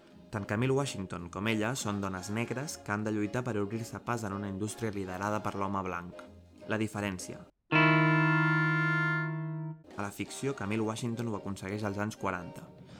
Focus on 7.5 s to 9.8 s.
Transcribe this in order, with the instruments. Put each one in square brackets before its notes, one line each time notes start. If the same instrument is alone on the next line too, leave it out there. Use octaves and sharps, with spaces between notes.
[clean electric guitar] D#3 E4 [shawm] F4